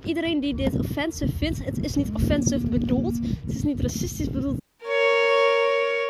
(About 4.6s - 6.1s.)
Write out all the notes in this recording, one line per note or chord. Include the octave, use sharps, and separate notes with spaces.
A#4 C#5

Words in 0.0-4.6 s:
iedereen die dit offensive vindt. Het is niet offensive bedoeld. Het is niet racistisch bedoeld.